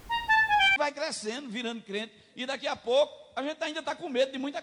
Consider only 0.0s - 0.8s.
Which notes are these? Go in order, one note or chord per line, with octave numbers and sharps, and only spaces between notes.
A#5
A5
G#5
G5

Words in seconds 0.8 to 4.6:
vai crescendo, virando crente. E daqui a pouco a gente ainda está com medo de muita